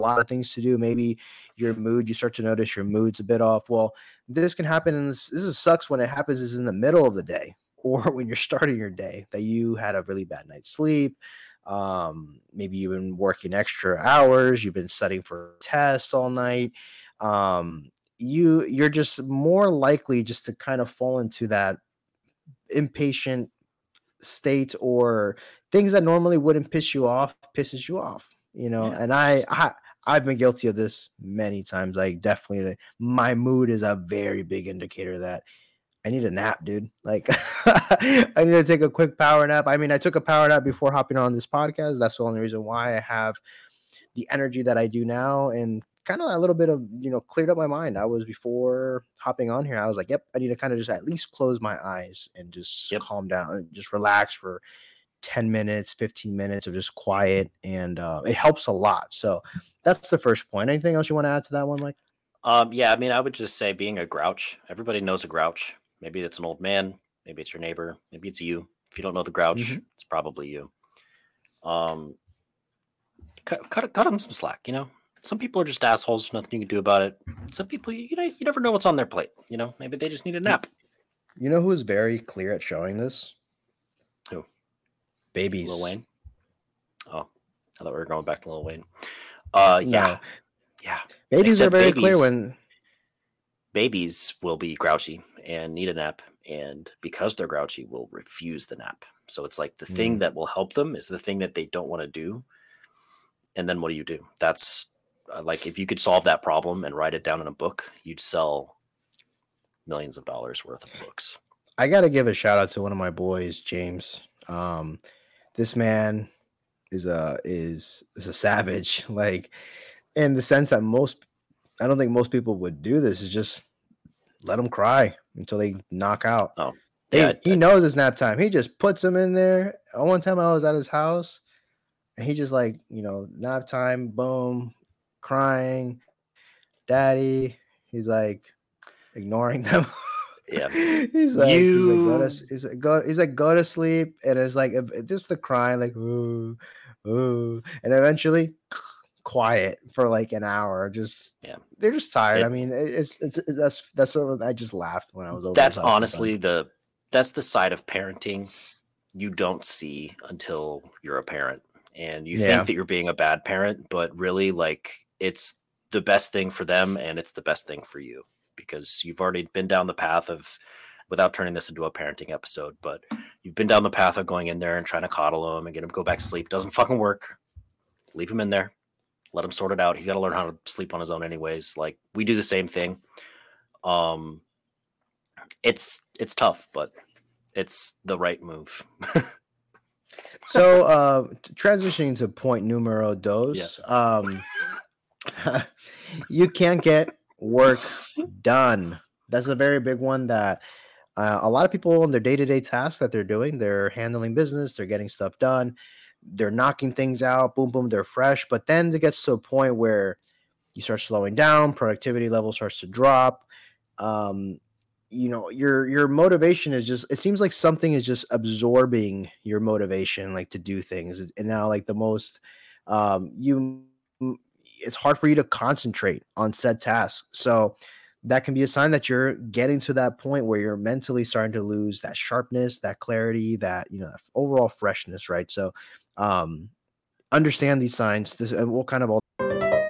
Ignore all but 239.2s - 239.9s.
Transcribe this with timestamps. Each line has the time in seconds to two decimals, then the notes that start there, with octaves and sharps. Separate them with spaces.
239.39 G3 C5
239.50 D5
239.54 G3
239.61 E5
239.72 D#5